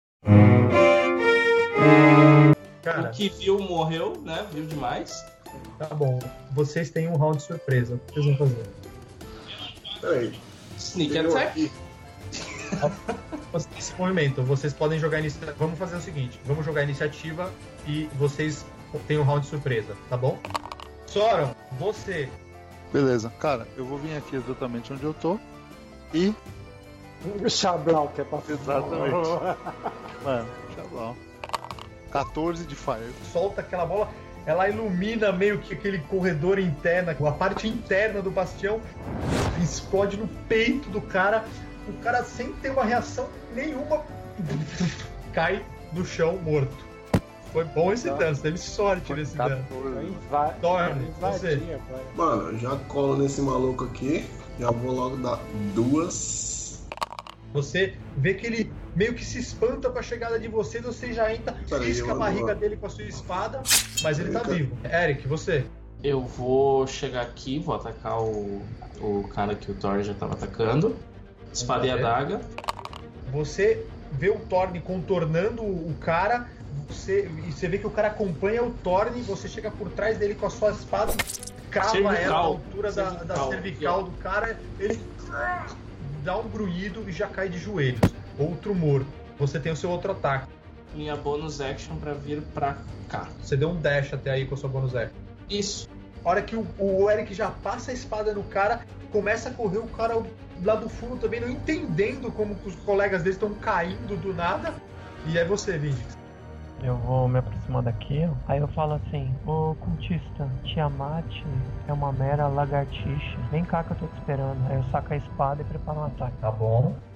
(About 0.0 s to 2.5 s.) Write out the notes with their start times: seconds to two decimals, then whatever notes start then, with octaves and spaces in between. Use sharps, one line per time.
0.25 F2 G#2 B2
0.73 C4 F4 D5
1.19 A#4
1.74 D3 D#3 D#4 G#4